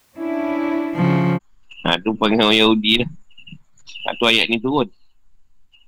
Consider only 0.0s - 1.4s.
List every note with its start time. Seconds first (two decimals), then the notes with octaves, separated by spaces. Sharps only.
0.15 C#4 D4 E4
0.95 C#3 F3